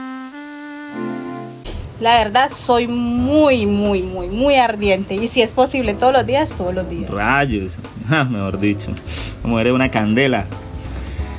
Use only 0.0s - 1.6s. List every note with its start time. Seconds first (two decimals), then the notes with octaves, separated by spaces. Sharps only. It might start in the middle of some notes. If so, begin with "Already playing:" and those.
Already playing: C4
0.35 D4
0.91 C3 A3 C4 F4